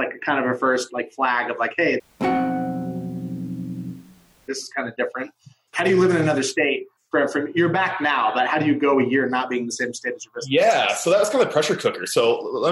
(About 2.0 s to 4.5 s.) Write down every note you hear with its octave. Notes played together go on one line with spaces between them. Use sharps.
B1 F2 C4 F#4 F#5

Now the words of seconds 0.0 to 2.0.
like kind of a first like flag of like, hey,